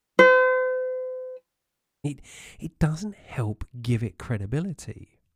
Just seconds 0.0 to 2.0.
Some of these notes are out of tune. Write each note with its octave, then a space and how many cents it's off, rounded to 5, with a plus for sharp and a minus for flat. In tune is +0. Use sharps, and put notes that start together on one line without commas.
C5 -40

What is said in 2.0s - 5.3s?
It, it doesn't help give it credibility.